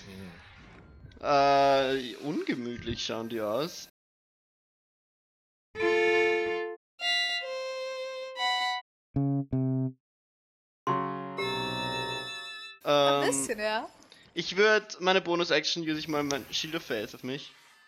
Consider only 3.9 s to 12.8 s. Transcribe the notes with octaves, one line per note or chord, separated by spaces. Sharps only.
F4 A4
F5 B6
C5
F#5 B5
C#3
C3
C#3 F#3 C6
B1 C3 G4 A#5 E6 A6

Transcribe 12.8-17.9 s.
Ein Ähm, bisschen, ja. ich würde meine Bonus-Action use ich mal mein Shield of Faith auf mich.